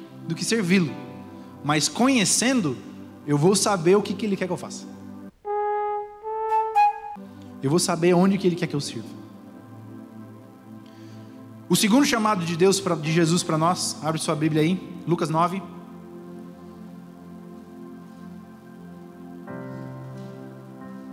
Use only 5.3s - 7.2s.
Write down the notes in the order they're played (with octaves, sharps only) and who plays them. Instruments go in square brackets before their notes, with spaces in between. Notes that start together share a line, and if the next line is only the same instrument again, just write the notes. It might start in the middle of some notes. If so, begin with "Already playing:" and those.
[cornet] G#4
A4
[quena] A5
G#5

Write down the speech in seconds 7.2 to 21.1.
Eu vou saber onde que Ele quer que eu sirva. O segundo chamado de Deus, de Jesus para nós, abre sua Bíblia aí, Lucas 9.